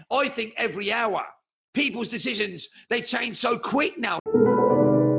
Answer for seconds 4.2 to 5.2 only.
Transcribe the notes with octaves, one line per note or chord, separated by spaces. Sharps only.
A4
B2 G#3 B3 A#4
B4
C5
C3 D#3 G#3 C4 D5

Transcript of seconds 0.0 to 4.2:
I think every hour. People's decisions, they change so quick now.